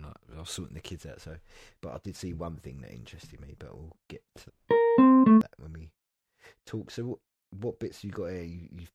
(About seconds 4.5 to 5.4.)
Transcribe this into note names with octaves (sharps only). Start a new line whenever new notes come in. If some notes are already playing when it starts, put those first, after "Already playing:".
A#4
C4
A3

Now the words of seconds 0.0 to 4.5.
Like I was sorting the kids out, so but I did see one thing that interested me. But we'll get to